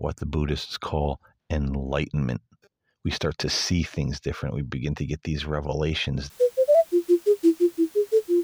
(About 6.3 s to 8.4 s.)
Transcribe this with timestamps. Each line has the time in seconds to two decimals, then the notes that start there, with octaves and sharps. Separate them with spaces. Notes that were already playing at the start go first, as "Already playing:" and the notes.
6.40 B4
6.57 C5
6.68 D5
6.75 E5
6.92 F4
7.09 F4
7.26 G#4
7.43 E4
7.60 F4
7.78 E4
7.95 G#4
8.12 A4
8.29 F4